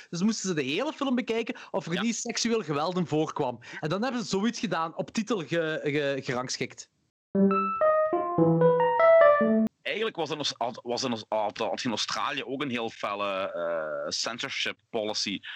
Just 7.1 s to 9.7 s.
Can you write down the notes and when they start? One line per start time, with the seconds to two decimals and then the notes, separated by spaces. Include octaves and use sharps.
7.35 G3
7.51 E6
7.81 D#5
8.13 F4
8.38 E3
8.61 B4
8.80 A#5
9.00 E5
9.21 D5
9.41 A3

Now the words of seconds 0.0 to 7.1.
Dus moesten ze de hele film bekijken of er Ja. niet seksueel geweld in voorkwam. En dan hebben ze zoiets gedaan, op titel ge, ge- gerangschikt.